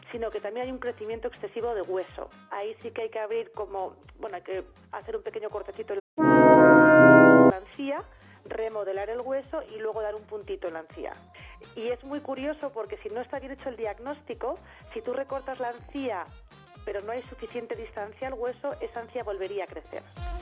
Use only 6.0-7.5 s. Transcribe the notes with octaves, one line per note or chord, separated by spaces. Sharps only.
D2 C3 E3 C#4 D#4
D#4 F4
E2 C3 E3 G3